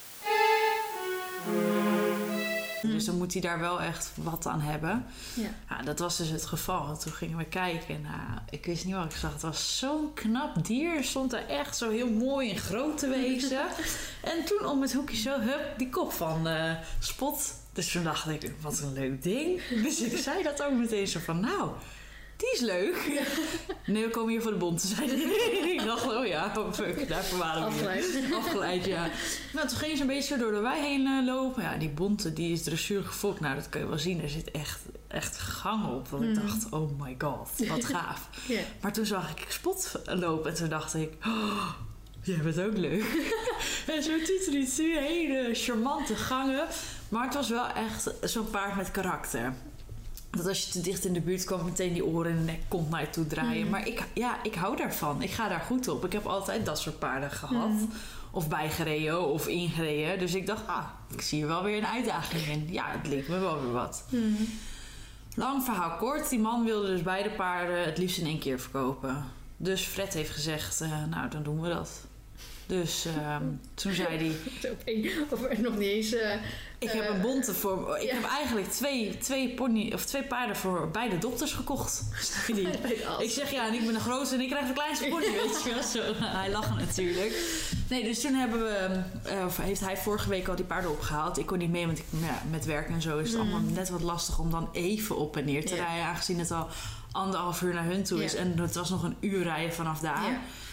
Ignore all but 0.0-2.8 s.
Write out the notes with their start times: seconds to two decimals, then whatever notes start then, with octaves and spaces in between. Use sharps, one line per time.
0.24 G#4 A4 A5
0.91 F#4
1.42 F3 G#3
2.31 E5